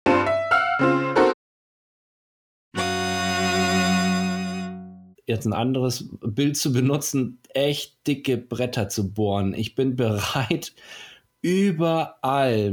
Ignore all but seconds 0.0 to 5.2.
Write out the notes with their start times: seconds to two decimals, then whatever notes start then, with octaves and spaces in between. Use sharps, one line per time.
0.06 G2 C4 F4 A5 D#7
0.26 E5
0.51 F5 F#5 E6 F6
0.79 C#3 C4 F4
1.16 C4 D#4 F#4 A4 A#4 C5
2.74 F#2 F#3 F#4 F5 D#6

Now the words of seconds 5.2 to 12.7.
jetzt ein anderes Bild zu benutzen, echt dicke Bretter zu bohren. Ich bin bereit, überall